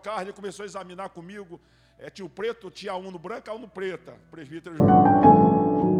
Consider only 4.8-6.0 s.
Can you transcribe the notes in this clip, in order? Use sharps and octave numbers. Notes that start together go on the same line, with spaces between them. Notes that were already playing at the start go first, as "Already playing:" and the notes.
Already playing: A1 G2 D3 F3 A3
F#5
G5
A1 G2 D3 F3 A3 G#5
D#3 F#3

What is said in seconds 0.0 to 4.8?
carro, ele começou a examinar comigo. É, tio preto, tia uno branca, uno preta, presbítero